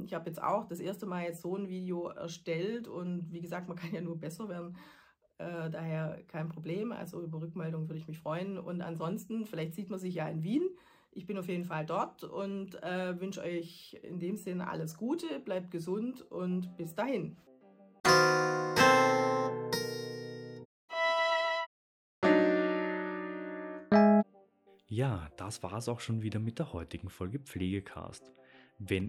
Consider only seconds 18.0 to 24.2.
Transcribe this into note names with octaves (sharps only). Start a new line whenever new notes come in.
D#3 B3 F4 F#4 C5
B2 C4 A4 A#4 C5
A#4
E5 B5
F#3 D4 D#4
G#3 E5 G#5